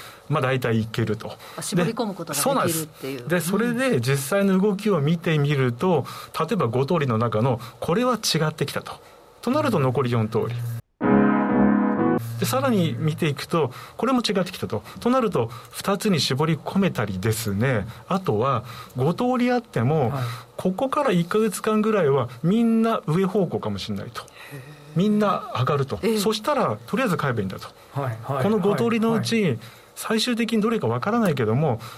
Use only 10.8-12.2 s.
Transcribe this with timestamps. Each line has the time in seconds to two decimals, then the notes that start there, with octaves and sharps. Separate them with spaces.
11.01 C#2 C#3 G#3 B3 D#4
11.49 C#2 C#3 G#3 B3 D#4
11.97 A2 E3 B3 F#4